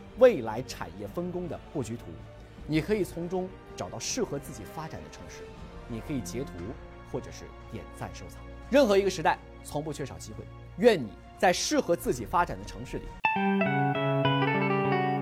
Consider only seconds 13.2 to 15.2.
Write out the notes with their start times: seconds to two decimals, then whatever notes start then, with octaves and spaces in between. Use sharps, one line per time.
13.25 A5
13.36 G3 G5
13.61 E5
13.66 C#3 F#5
13.95 C#3 E5
14.25 C#3 B4
14.42 G4
14.47 A4
14.54 G3
14.62 A4
14.70 G4
14.85 C#3
14.92 F#4